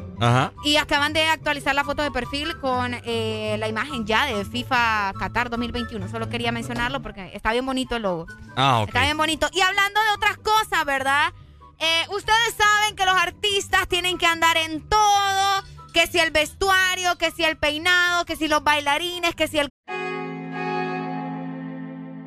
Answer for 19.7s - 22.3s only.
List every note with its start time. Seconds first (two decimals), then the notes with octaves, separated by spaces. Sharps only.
19.88 E3 A3 C4 F#4 G#4
20.53 F#4 G#4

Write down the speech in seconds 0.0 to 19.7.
Ajá. Y acaban de actualizar la foto de perfil con eh, la imagen ya de FIFA Qatar 2021. Solo quería mencionarlo porque está bien bonito el logo. Ah, ok. Está bien bonito. Y hablando de otras cosas, ¿verdad? Eh, ustedes saben que los artistas tienen que andar en todo. Que si el vestuario, que si el peinado, que si los bailarines, que si el